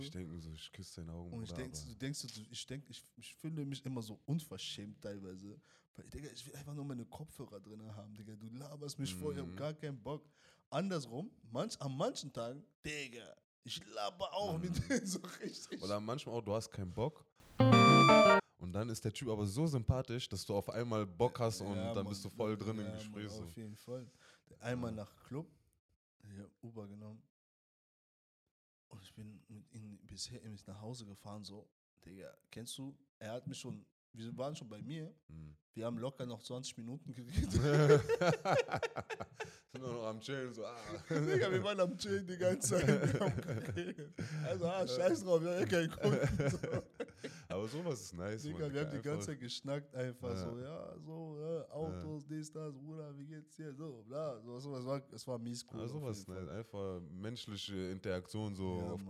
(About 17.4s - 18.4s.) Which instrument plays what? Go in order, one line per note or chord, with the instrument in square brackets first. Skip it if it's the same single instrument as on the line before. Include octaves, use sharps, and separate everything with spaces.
[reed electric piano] A#2 [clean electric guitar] C4
[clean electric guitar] G3 A#3 C4 [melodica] D6
[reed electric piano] C#3 E4
[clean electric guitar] A3 D4 A4 [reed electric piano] D#5 E5
[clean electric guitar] G3 A#4